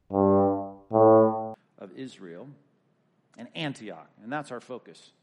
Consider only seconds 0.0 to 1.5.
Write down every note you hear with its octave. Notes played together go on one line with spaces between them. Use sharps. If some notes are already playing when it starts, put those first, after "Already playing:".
G2
A2